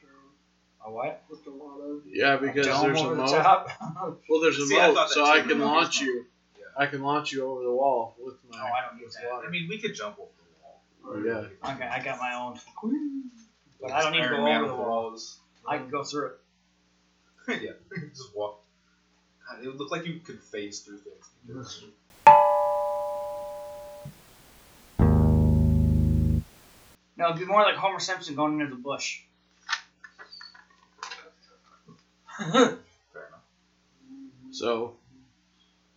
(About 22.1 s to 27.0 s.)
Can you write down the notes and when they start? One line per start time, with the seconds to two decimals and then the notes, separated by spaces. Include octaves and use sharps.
22.27 D5 G#5 A5 B5
24.99 G#1 D#2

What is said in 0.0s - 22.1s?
to. a what? Put the water. Yeah, because Dome there's a over the moat. top. Well, there's a See, I moat, thought that so I too. can launch you. Yeah. I can launch you over the wall with my. oh, I don't use that. I mean, we could jump over the wall. Oh, yeah. Okay, I got my own. But I don't need to Iron go Man over the with wall. walls. I can go through it. yeah, just walk. God, it would look like you could phase through things.